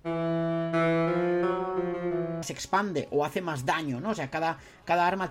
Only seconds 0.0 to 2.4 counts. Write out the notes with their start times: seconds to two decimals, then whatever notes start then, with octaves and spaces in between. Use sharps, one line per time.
0.05 E3
0.73 E3
1.07 F3
1.42 F#3
1.59 F#3
1.76 F3
1.93 F3
2.11 E3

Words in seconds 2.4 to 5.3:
se expande o hace más daño, ¿no? O sea, cada, cada arma